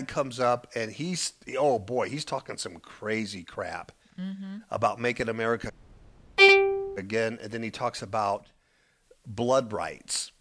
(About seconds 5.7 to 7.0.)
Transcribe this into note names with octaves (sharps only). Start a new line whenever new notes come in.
G4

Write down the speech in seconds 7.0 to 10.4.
again, and then he talks about blood rights